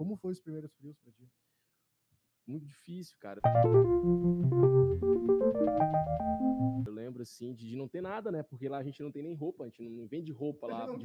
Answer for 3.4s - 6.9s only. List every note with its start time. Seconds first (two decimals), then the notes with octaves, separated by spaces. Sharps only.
3.44 A#2 D#5 G5
3.55 D5 F5
3.64 A#2 F4 A4
3.74 G4
3.84 C2 F4
4.03 F3
4.24 F3
4.44 C3
4.52 F4
4.63 C3 G4
4.82 F2
5.01 A#3 G4
5.16 F4
5.22 A#3
5.29 G4
5.41 A3 A4 C5
5.54 A#4 D5
5.61 D#4
5.67 D5 F5
5.80 D#3 D#5 G5
5.94 D#5 G5
6.01 D#2
6.06 D5 F5
6.20 A3 D#5 G5
6.40 C4
6.59 A#2